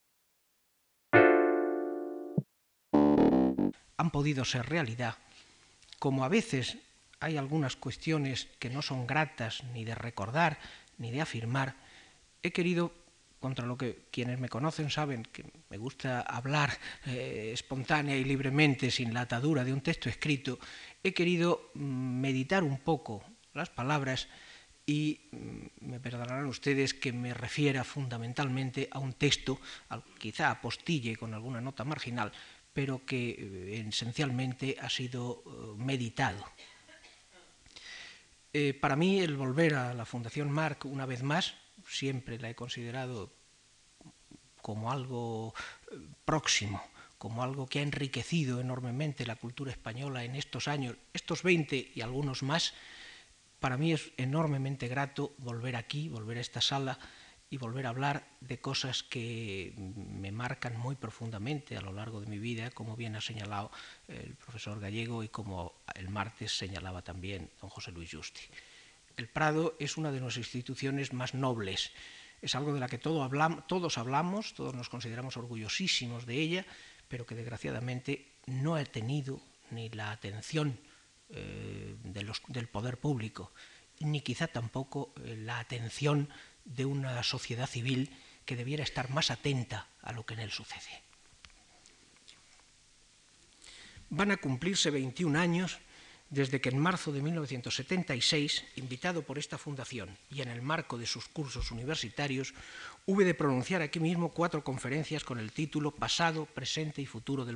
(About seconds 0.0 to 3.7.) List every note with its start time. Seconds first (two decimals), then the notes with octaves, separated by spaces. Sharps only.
1.13 D4 F4 F#4 A4 C5 E5
2.93 D2
3.17 D#1
3.31 C2
3.57 G1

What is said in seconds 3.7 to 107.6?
han podido ser realidad, como a veces hay algunas cuestiones que no son gratas ni de recordar ni de afirmar, he querido contra lo que quienes me conocen saben que me gusta hablar eh, espontánea y libremente sin la atadura de un texto escrito, he querido mm, meditar un poco las palabras y mm, me perdonarán ustedes que me refiera fundamentalmente a un texto, quizá apostille con alguna nota marginal, pero que eh, esencialmente ha sido eh, meditado. para mí el volver a la Fundación Marc una vez más siempre la he considerado como algo eh, próximo, como algo que ha enriquecido enormemente la cultura española en estos años, estos 20 y algunos más. Para mí es enormemente grato volver aquí, volver a esta sala y volver a hablar de cosas que me marcan muy profundamente a lo largo de mi vida, como bien ha señalado el profesor Gallego y como el martes señalaba también don José Luis Justi. El Prado es una de las instituciones más nobles, es algo de la que todos hablamos, todos nos consideramos orgullosísimos de ella, pero que desgraciadamente no ha tenido ni la atención eh, del poder público, ni quizá tampoco eh, la atención de una sociedad civil que debiera estar más atenta a lo que en él sucede. Van a cumplirse 21 años desde que en marzo de 1976, invitado por esta fundación y en el marco de sus cursos universitarios, hube de pronunciar aquí mismo cuatro conferencias con el título Pasado, Presente y Futuro del